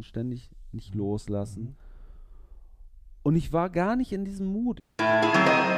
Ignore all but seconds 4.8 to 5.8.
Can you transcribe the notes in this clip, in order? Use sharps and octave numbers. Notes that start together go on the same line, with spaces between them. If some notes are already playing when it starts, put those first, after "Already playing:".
A2 E4
E4 G#4
F#3 C4
C5 D#5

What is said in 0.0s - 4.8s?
ständig nicht loslassen. Und ich war gar nicht in diesem Mut.